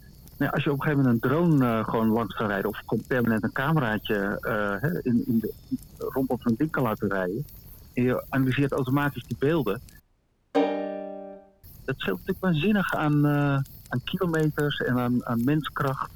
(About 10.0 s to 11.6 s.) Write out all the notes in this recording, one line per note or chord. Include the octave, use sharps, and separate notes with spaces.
G3 D4 A#4 D#5 G#5